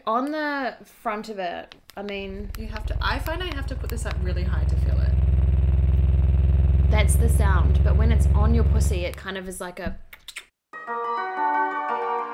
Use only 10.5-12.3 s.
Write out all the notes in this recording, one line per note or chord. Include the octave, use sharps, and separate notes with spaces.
D#5
A#3
B5
F#4
D4
F#4
D5
A#3
G5
C6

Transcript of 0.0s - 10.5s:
on the front of it. I mean, You have to. I find I have to put this up really high to feel it. that's the sound. But when it's on your pussy, it kind of is like a,